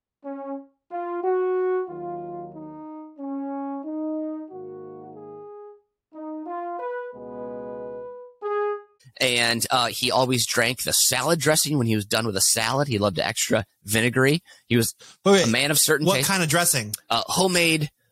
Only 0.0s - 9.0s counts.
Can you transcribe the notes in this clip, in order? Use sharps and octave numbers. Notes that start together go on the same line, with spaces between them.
C#4
F4
F#4
D#2 D#3 F#3 F4
D#4
C#4
D#4
G#2 D#3 A#3 F#4
G#4
D#4
F4
B4
C#2 B2 G#3 B3 B4
G#4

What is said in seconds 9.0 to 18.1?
and, uh, he always drank the salad dressing when he was done with a salad. He loved extra vinegary. He was Wait, wait. a man of certain what taste. kind of dressing? uh, homemade,